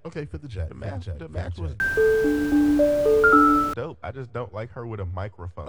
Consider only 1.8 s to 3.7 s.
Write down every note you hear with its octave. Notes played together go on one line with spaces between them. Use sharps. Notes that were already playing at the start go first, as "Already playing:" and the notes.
Already playing: G6
A4
D4
D4
D5
A4
F6
D4 E6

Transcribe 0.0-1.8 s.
Okay, fifth of Jack. The fifth of match, Jack, the match of was Jack.